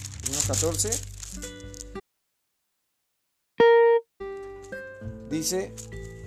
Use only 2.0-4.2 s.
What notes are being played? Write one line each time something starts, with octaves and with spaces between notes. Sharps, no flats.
A#4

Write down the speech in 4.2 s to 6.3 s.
dice,